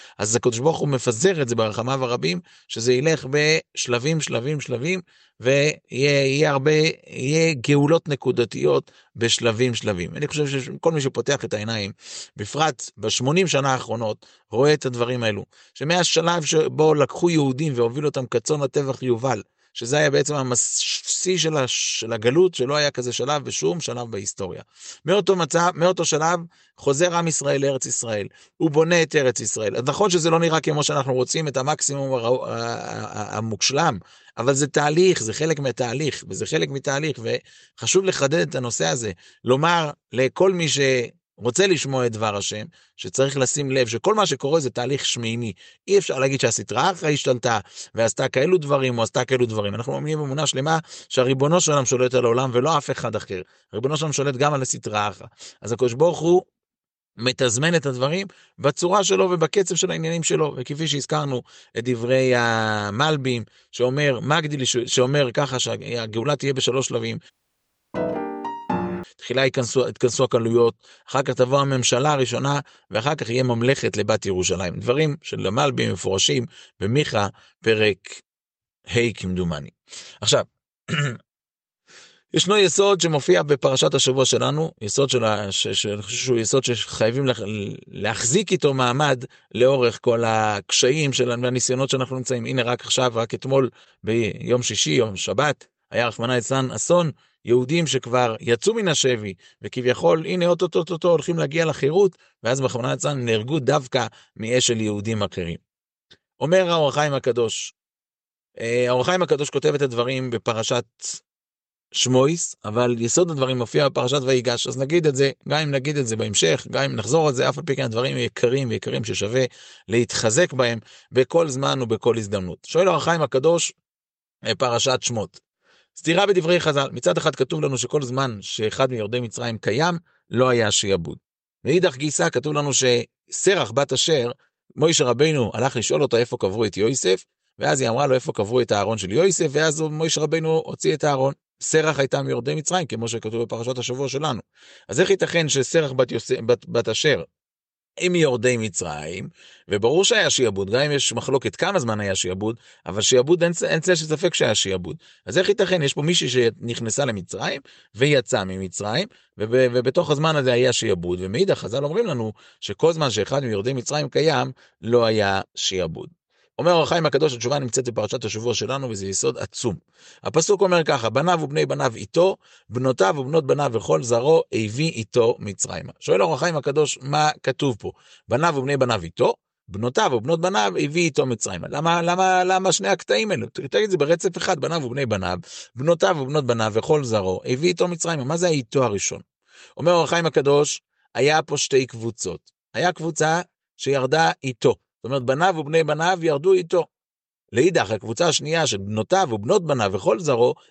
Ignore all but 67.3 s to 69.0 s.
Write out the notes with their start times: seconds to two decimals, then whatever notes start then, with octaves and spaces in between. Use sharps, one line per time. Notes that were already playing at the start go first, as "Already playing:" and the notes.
67.94 D#1 A#1 B3 D#4 B4 E5
68.12 A#3 D4 G4
68.45 A#5
68.70 A#1 F#2 A#2 G#5 A5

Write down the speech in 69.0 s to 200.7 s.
תחילה ייכנסו, ייכנסו הקלויות אחר כך תבוא הממשלה הראשונה ואחר כך יהיה ממלכת לבת ירושלים. דברים של המלבים מפורשים במיכה פרק ה' כמדומני. עכשיו ישנו יסוד שמופיע בפרשת השבוע שלנו, יסוד של, שאני חושב שהוא יסוד שחייבים להחזיק איתו מעמד לאורך כל הקשיים של הניסיונות שאנחנו נמצאים. הנה רק עכשיו, רק אתמול ביום שישי, יום שבת, היה רחמנא ליצלן אסון, יהודים שכבר יצאו מן השבי, וכביכול הנה אוטוטוטוטו הולכים להגיע לחירות, ואז רחמנא ליצלן נהרגו דווקא מאש של יהודים אחרים. אומר האור הקדוש, אה, האור הקדוש כותב את הדברים בפרשת שמויס, אבל יסוד הדברים מופיע בפרשת ויגש, אז נגיד את זה, גם אם נגיד את זה בהמשך, גם אם נחזור על זה, אף על פי כן הדברים יקרים ויקרים ששווה להתחזק בהם בכל זמן ובכל הזדמנות. שואל אור החיים הקדוש, אה, פרשת שמות. סתירה בדברי חז"ל, מצד אחד כתוב לנו שכל זמן שאחד מיורדי מצרים קיים, לא היה שיעבוד. מאידך גיסא כתוב לנו שסרח בת אשר, מוישה רבינו הלך לשאול אותו איפה קברו את יוסף, ואז היא אמרה לו איפה קברו את הארון של יוסף, ואז מוישה רבינו הוציא את הארון. סרח הייתה מיורדי מצרים, כמו שכתוב בפרשת השבוע שלנו. אז איך ייתכן שסרח בת, יוס... בת, בת אשר הם מיורדי מצרים, וברור שהיה שיעבוד, גם אם יש מחלוקת כמה זמן היה שיעבוד, אבל שיעבוד אין, אין צל של ספק שהיה שיעבוד. אז איך ייתכן? יש פה מישהי שנכנסה למצרים ויצאה ממצרים, וב, ובתוך הזמן הזה היה שיעבוד, ומאידך חז"ל אומרים לנו שכל זמן שאחד מיורדי מצרים קיים, לא היה שיעבוד. אומר אור החיים הקדוש, התשובה נמצאת בפרשת השבוע שלנו, וזה יסוד עצום. הפסוק אומר ככה, בניו ובני בניו איתו, בנותיו ובנות בניו וכל זרעו הביא איתו מצרימה. שואל אור החיים הקדוש, מה כתוב פה? בניו ובני בניו איתו, בנותיו ובנות בניו הביא איתו מצרימה. למה, למה, למה שני הקטעים האלו? תגיד את זה ברצף אחד, בניו ובני בניו, בנותיו ובנות בניו וכל זרעו, הביא איתו מצרימה. מה זה האיתו הראשון? אומר אור החיים הקדוש, היה פה שתי קבוצות. היה קבוצה שירדה איתו. זאת אומרת, בניו ובני בניו ירדו איתו. לאידך, הקבוצה השנייה של בנותיו ובנות בניו וכל זרעו,